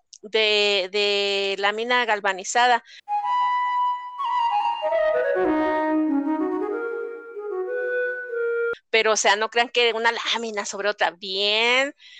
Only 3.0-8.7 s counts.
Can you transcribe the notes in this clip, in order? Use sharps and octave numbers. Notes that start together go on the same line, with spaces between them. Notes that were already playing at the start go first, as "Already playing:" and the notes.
G#5
B5
C#6
A#5
B5
A#5
G#5
A#5
D#5
E5
D#5
B4
C#5
F#4
D#4
C#4
D#4
F#4
F#4
G#4
A#4
G#4
F#4
B4
A#4